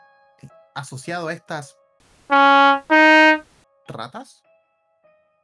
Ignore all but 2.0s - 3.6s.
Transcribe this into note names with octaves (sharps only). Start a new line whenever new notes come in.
C#4
D#4